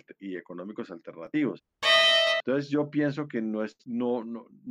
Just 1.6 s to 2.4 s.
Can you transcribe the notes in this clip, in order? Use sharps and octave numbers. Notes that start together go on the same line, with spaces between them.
D#5 E5